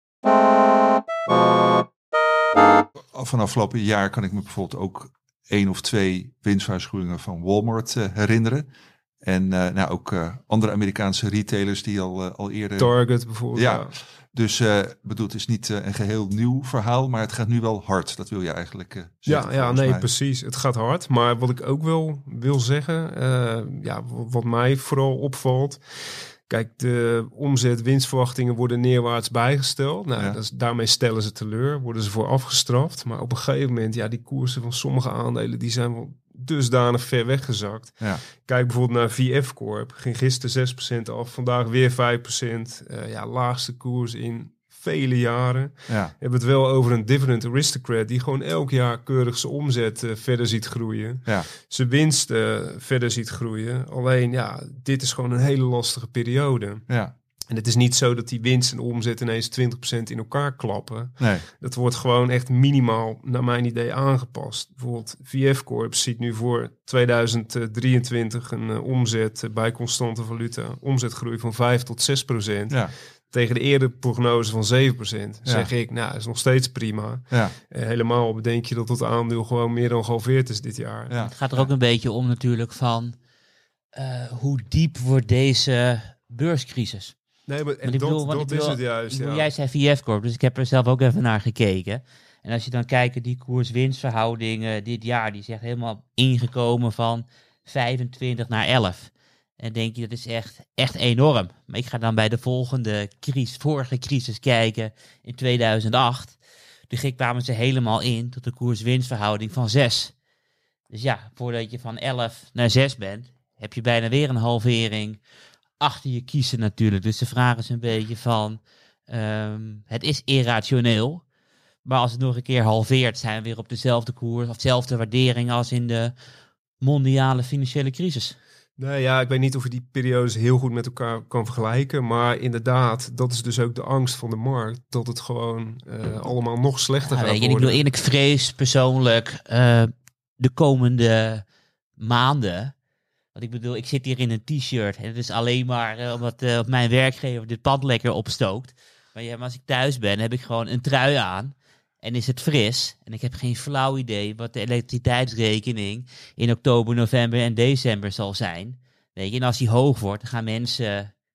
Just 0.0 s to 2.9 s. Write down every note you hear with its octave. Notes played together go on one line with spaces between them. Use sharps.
G#3 A3 C4
E5
B2 F3 G#3 C#6
A#4 D#5
G2 A#3 D#4 G#4 A4 F5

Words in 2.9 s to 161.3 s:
van afgelopen jaar kan ik me bijvoorbeeld ook één of twee winstwaarschuwingen van Walmart eh, herinneren. En eh, nou, ook andere Amerikaanse retailers die al, al eerder... Target bijvoorbeeld. Ja. Ja. Dus bedoel, het is niet een geheel nieuw verhaal, maar het gaat nu wel hard. Dat wil je eigenlijk Ja, ja, nee, mij. precies. Het gaat hard. Maar wat ik ook wel wil zeggen, ja, wat mij vooral opvalt. Kijk, de omzet-winstverwachtingen worden neerwaarts bijgesteld. Nou, Ja. dat is, daarmee stellen ze teleur, worden ze voor afgestraft. Maar op een gegeven moment, ja, die koersen van sommige aandelen, die zijn wel dusdanig ver weggezakt. Ja. Kijk bijvoorbeeld naar VF Corp. Ging gisteren 6% af, vandaag weer 5%. Eh ja, laagste koers in vele jaren. Ja. We hebben het wel over een dividend aristocrat die gewoon elk jaar keurig zijn omzet eh, verder ziet groeien. Ja. Zijn winst eh, verder ziet groeien. Alleen ja, dit is gewoon een hele lastige periode. Ja. En het is niet zo dat die winst en omzet ineens 20% in elkaar klappen. Nee. Dat wordt gewoon echt minimaal, naar mijn idee, aangepast. Bijvoorbeeld VF Corp ziet nu voor 2023 een eh, omzet bij constante valuta, omzetgroei van 5 tot 6 procent. Ja. Tegen de eerdere prognose van 7 procent. Zeg ik, nou, is nog steeds prima. Ja. Eh, helemaal bedenk je dat het aandeel gewoon meer dan gehalveerd is dit jaar. Ja. Het gaat er ook een beetje om natuurlijk van eh, hoe diep wordt deze beurscrisis. Nee, maar en dat, bedoel, want dat ik is het juist. ik bedoel, Ja. Jij zei VF Corp, dus ik heb er zelf ook even naar gekeken. En als je dan kijkt, die koers-winstverhouding dit jaar, die is echt helemaal ingekomen van 25 naar 11. En denk je, dat is echt, echt enorm. Maar ik ga dan bij de volgende crisis, vorige crisis kijken in 2008. Toen kwamen ze helemaal in tot de koers-winstverhouding van 6. Dus ja, voordat je van 11 naar 6 bent, heb je bijna weer een halvering achter je kiezen natuurlijk. Dus de vraag is een beetje van, ehm, het is irrationeel. Maar als het nog een keer halveert, zijn we weer op dezelfde koers of dezelfde waardering als in de mondiale financiële crisis. Nee, ja, ik weet niet of je die periodes heel goed met elkaar kan vergelijken. Maar inderdaad, dat is dus ook de angst van de markt. Dat het gewoon eh, allemaal nog slechter Ja, gaat weet je, en ik, worden. bedoel, en ik vrees persoonlijk eh, de komende maanden. Want ik bedoel, ik zit hier in een t-shirt. En het is alleen maar eh, omdat mijn werkgever dit pand lekker opstookt. Maar ja, maar als ik thuis ben, heb ik gewoon een trui aan. En is het fris. En ik heb geen flauw idee wat de elektriciteitsrekening in oktober, november en december zal zijn. Weet je, en als die hoog wordt, dan gaan mensen